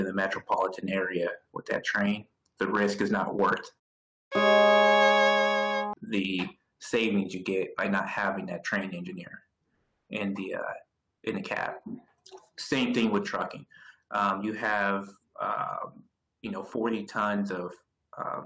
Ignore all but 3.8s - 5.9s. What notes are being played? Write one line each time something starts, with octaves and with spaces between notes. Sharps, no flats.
G#3 G#4 C#5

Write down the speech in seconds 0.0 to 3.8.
the metropolitan area with that train, the risk is not worth